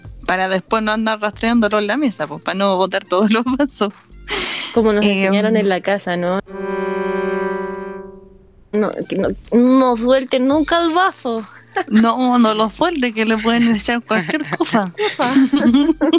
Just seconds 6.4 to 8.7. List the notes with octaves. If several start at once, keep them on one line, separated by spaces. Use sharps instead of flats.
F#3 G3